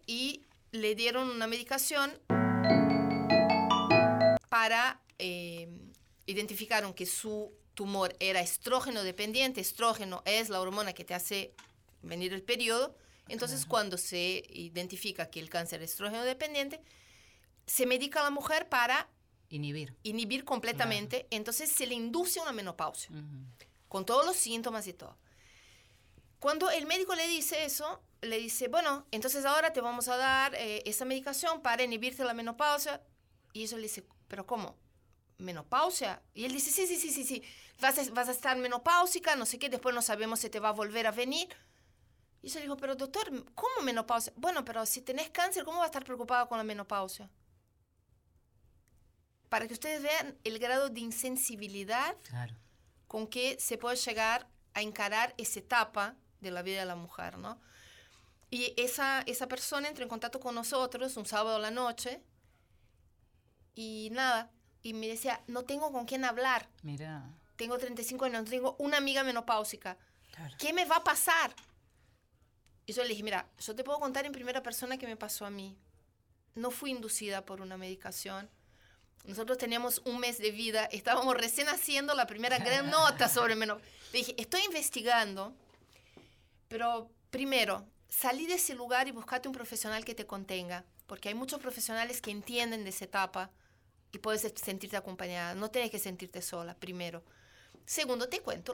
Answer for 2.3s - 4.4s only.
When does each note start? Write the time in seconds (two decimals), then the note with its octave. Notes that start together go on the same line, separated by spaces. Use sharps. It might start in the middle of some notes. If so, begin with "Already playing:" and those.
Already playing: A2 F#3 B3 E4
2.64 E5
2.70 F#2 C#3 E3 A3 F#5
2.90 F#5
3.11 F#5
3.30 F#2 E3 A3 E5 G#5
3.50 F#5 A5
3.70 B5 D6
3.90 A2 E3 B3 F#4 E5 G#5
4.21 E5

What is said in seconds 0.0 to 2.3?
y le dieron una medicación